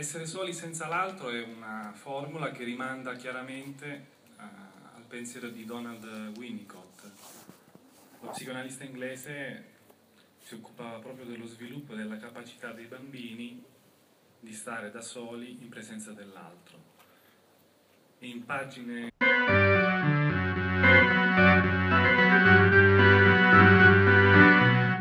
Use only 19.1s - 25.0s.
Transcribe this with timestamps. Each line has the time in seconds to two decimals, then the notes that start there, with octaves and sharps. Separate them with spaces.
19.21 B3 C5
19.48 G2 D5
19.75 F#3
20.03 D3
20.29 F#2
20.56 F#2
20.83 B3 C5
21.10 F#3
21.37 F#2 D5
21.64 F#2
21.91 B3 E5
22.05 C5
22.18 F#3 B4
22.32 G4
22.45 G2 F#4
22.72 G2 G4
22.99 B3 F#4
23.26 F#3
23.52 G2 E4
23.80 G2 F#4
24.07 B3 F#4
24.33 F#3 D4
24.61 B2